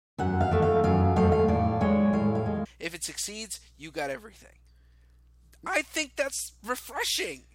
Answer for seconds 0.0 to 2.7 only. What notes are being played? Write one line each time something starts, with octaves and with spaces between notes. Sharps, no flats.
F#2 F#5
F5
F3 A3
F5
F#2 F5
F3 A3 F5
F5
A2 D5
G#3 C#5
A2 F5
F5
G#3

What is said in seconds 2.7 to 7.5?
If it succeeds, you got everything. I think that's refreshing.